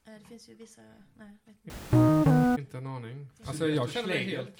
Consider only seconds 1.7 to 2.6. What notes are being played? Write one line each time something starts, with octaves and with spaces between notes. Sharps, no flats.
B2 D#4
D#3
D#3 B3 C#4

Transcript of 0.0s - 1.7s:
Eh, Det finns ju vissa, nej, vet inte.